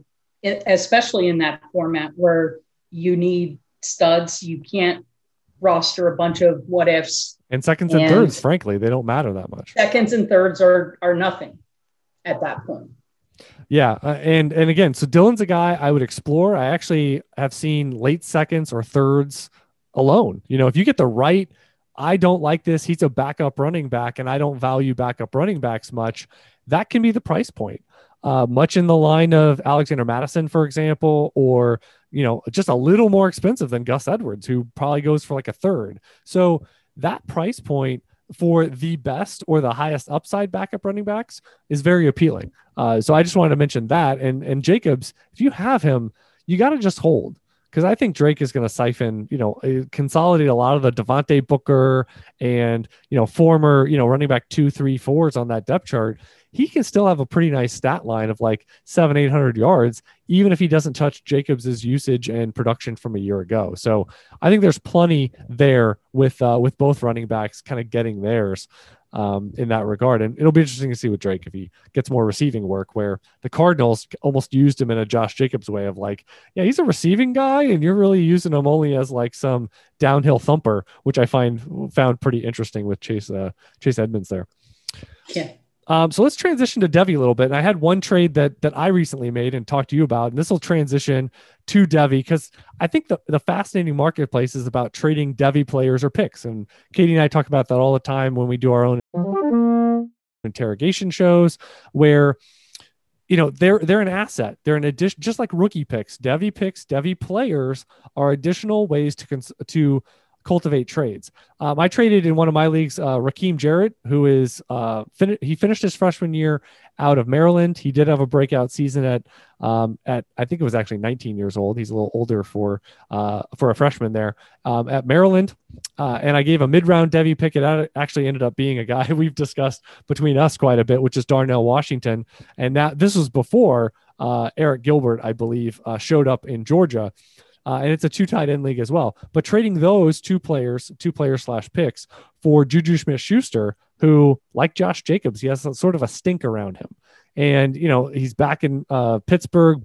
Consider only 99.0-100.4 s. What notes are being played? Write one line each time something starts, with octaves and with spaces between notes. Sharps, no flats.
F3
G3
G4
D4
A#3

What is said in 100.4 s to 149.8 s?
interrogation shows, where you know they're they're an asset. They're an addition, just like rookie picks. Devy picks, Devy players are additional ways to cons- to cultivate trades. Um, I traded in one of my leagues, uh, Rakim Jarrett, who is uh, fin- he finished his freshman year out of Maryland. He did have a breakout season at um, at I think it was actually 19 years old. He's a little older for uh, for a freshman there um, at Maryland. Uh, and I gave a mid round Devy pick. It actually ended up being a guy we've discussed between us quite a bit, which is Darnell Washington. And that this was before uh, Arik Gilbert, I believe, uh, showed up in Georgia uh, and it's a two tight end league as well. But trading those two players, two players slash picks for Juju Smith Schuster, who, like Josh Jacobs, he has a, sort of a stink around him. And, you know, he's back in uh, Pittsburgh.